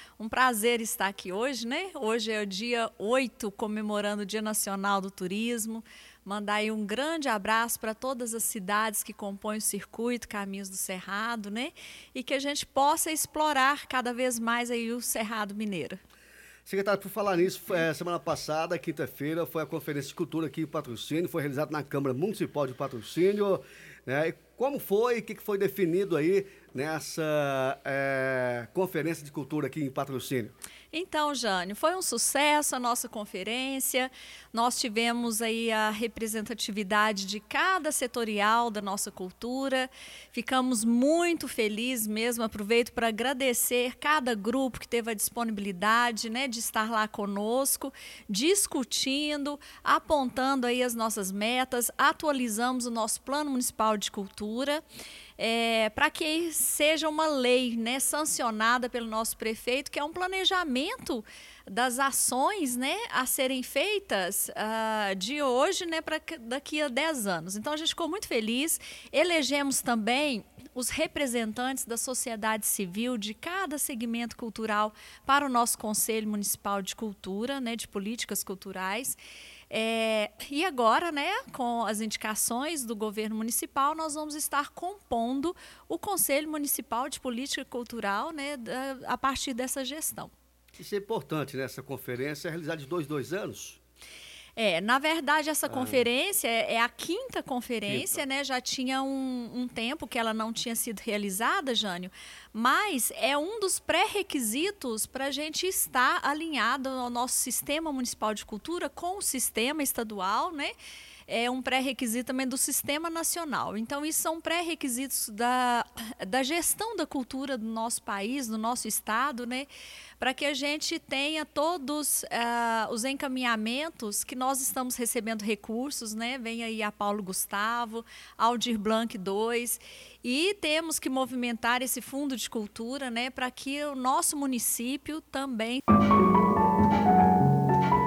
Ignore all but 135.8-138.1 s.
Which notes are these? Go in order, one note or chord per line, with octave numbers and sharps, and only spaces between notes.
G#1 D6
C#6
F#3
B5
F#3
A5
G#1 A5
G#5
F#2 F#5
G#5
C#3
F#3 A5
B5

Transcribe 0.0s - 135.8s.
Um prazer estar aqui hoje, né? Hoje é o dia 8, comemorando o Dia Nacional do Turismo. Mandar aí um grande abraço para todas as cidades que compõem o circuito Caminhos do Cerrado, né? E que a gente possa explorar cada vez mais aí o Cerrado Mineiro. Secretário, por falar nisso, é, semana passada, quinta-feira, foi a Conferência de Cultura aqui em Patrocínio, foi realizada na Câmara Municipal de Patrocínio. Né? Como foi, o que foi definido aí nessa é, conferência de cultura aqui em patrocínio? Então, Jânio, foi um sucesso a nossa conferência. Nós tivemos aí a representatividade de cada setorial da nossa cultura. Ficamos muito felizes mesmo. Aproveito para agradecer cada grupo que teve a disponibilidade né, de estar lá conosco, discutindo, apontando aí as nossas metas, atualizamos o nosso plano municipal de cultura é, para que seja uma lei né, sancionada pelo nosso prefeito, que é um planejamento das ações né, a serem feitas uh, de hoje né, para daqui a 10 anos. Então a gente ficou muito feliz. Elegemos também os representantes da sociedade civil de cada segmento cultural para o nosso Conselho Municipal de Cultura, né, de Políticas Culturais. É, e agora, né, com as indicações do governo municipal, nós vamos estar compondo o Conselho Municipal de Política Cultural né, a partir dessa gestão. Isso é importante nessa né, conferência, é realizada de dois, dois anos. É, na verdade, essa ah. conferência é, é a quinta conferência, né? Já tinha um, um, tempo que ela não tinha sido realizada, Jânio, mas é um dos pré-requisitos para a gente estar alinhado ao nosso sistema municipal de cultura com o sistema estadual, né? É um pré-requisito também do sistema nacional. Então, isso são pré-requisitos da, da gestão da cultura do nosso país, do nosso estado, né? para que a gente tenha todos uh, os encaminhamentos que nós estamos recebendo recursos, né? Vem aí a Paulo Gustavo, Aldir Blanc 2, e temos que movimentar esse fundo de cultura, né, para que o nosso município também